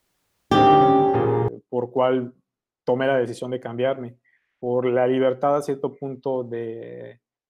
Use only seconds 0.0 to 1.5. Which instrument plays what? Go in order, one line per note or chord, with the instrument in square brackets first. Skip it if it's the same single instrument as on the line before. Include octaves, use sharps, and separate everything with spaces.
[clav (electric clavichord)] D3 D#3 C4 [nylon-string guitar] G4
[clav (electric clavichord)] C#4
A#2 A#3 G#4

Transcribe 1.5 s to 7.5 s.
por cual tomé la decisión de cambiarme, por la libertad a cierto punto de,